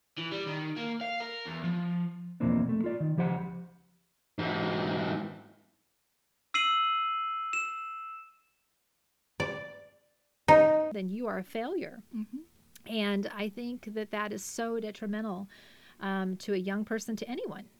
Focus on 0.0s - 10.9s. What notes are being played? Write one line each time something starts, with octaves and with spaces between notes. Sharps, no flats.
E3
G3
D#3
A#3
F5
A#4
E2
F3
E2 B2 F3 A#3 C4 D4
A3
F4 D5
D#3
C#2 F3 G4 C5 F#5
G#2 E3
E6 C7 D#7 F#7
E7
D5
D#4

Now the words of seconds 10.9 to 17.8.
then you are a failure. Mhm. And I think that that is so detrimental um, to a young person, to anyone,